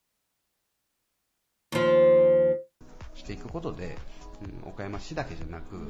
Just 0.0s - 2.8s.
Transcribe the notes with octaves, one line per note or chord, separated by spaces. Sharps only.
D#2 F3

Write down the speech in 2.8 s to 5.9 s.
していくことで、うん、岡山市だけじゃなく、